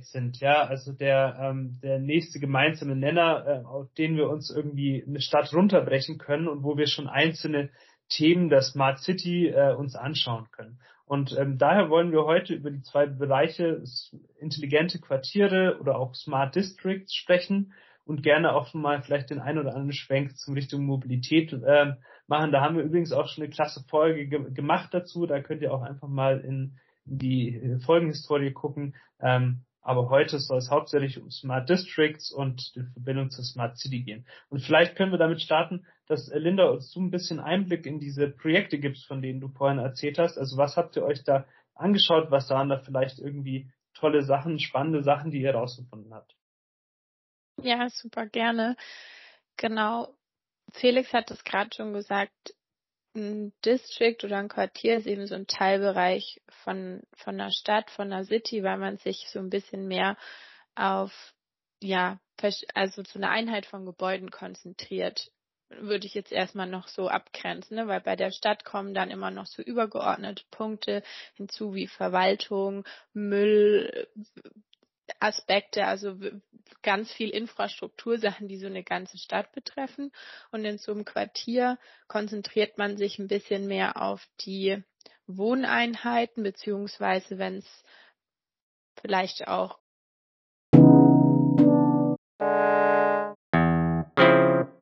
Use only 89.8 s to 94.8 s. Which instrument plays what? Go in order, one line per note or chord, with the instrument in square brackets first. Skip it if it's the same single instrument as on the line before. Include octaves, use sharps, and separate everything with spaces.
[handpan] C#3 E3 B3 D#4
B3 D4
[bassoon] D3 [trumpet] G#3
[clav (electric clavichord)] E2
C#3 F3 C4 E4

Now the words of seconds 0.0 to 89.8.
sind, ja, also der ähm, der nächste gemeinsame Nenner, äh, auf den wir uns irgendwie eine Stadt runterbrechen können und wo wir schon einzelne Themen der Smart City äh, uns anschauen können. Und ähm, daher wollen wir heute über die zwei Bereiche intelligente Quartiere oder auch Smart Districts sprechen und gerne auch mal vielleicht den ein oder anderen Schwenk zum Richtung Mobilität äh, machen. Da haben wir übrigens auch schon eine klasse Folge ge gemacht dazu. Da könnt ihr auch einfach mal in, die Folgenhistorie gucken. Ähm, aber heute soll es hauptsächlich um Smart Districts und die Verbindung zur Smart City gehen. Und vielleicht können wir damit starten, dass äh, Linda uns so ein bisschen Einblick in diese Projekte gibst, von denen du vorhin erzählt hast. Also was habt ihr euch da angeschaut? Was waren da vielleicht irgendwie tolle Sachen, spannende Sachen, die ihr rausgefunden habt? Ja, super gerne. Genau. Felix hat es gerade schon gesagt. Ein District oder ein Quartier ist eben so ein Teilbereich von, von einer Stadt, von einer City, weil man sich so ein bisschen mehr auf, ja, also zu einer Einheit von Gebäuden konzentriert würde ich jetzt erstmal noch so abgrenzen, ne? weil bei der Stadt kommen dann immer noch so übergeordnete Punkte hinzu wie Verwaltung, Müll, Aspekte, also ganz viel Infrastruktursachen, die so eine ganze Stadt betreffen. Und in so einem Quartier konzentriert man sich ein bisschen mehr auf die Wohneinheiten, beziehungsweise wenn es vielleicht auch